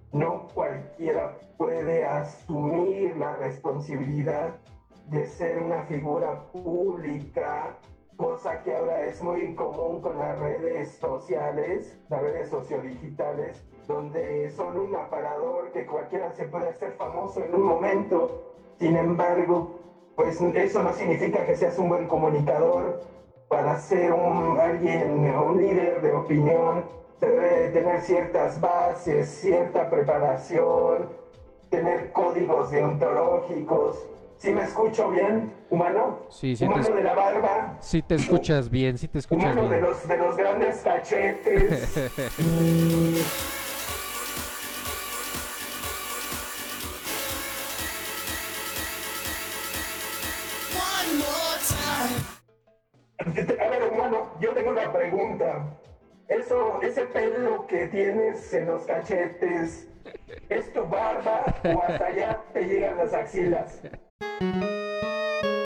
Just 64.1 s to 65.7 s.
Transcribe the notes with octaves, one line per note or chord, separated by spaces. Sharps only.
A3 G#4
F#3 F#4
F#3
G#3 D#5
A3
G#3 C#5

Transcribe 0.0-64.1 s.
no cualquiera puede asumir la responsabilidad de ser una figura pública, cosa que ahora es muy común con las redes sociales, las redes sociodigitales, donde son un aparador que cualquiera se puede hacer famoso en un momento. Sin embargo, pues eso no significa que seas un buen comunicador. Para ser un, alguien, un líder de opinión, tener ciertas bases, cierta preparación, tener códigos deontológicos. ¿Sí me escucho bien, humano? Sí, sí te Humano es- de la barba, Si te escuchas bien, si te escuchas humano de bien. los, de los grandes cachetes. y One more time. A ver, hermano, yo tengo una pregunta. Eso, ese pelo que tienes en los cachetes, ¿es tu barba o hasta allá te llegan las axilas?